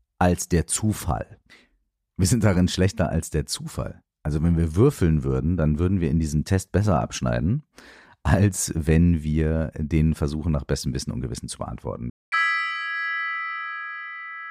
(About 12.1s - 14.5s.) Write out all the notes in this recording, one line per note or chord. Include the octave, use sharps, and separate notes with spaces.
D#6 E6 G#6 B6 D7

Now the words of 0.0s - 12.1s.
als der Zufall. Wir sind darin schlechter als der Zufall. Also wenn wir würfeln würden, dann würden wir in diesem Test besser abschneiden, als wenn wir den versuchen nach bestem Wissen und Gewissen zu beantworten.